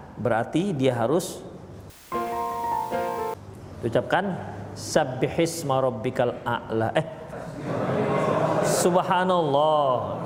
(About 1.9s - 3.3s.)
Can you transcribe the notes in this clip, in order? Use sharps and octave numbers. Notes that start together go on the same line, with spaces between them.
F3 A#3 F4 C6
A#5
A#5
A#5
A5
F3 A#3 F4 C5
A4